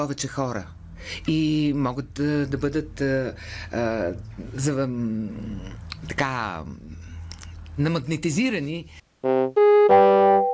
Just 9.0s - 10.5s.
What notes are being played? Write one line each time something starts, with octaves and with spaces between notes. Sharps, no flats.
C3
G#4
G3 B4 G5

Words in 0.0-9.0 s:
повече хора и могат да, да бъдат за, така намагнетизирани